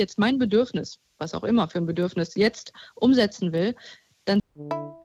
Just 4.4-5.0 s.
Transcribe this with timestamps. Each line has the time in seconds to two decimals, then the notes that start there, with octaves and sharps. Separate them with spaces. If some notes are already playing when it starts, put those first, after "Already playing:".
4.57 D3
4.71 E4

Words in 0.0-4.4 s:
jetzt mein Bedürfnis, was auch immer für ein Bedürfnis jetzt umsetzen will, dann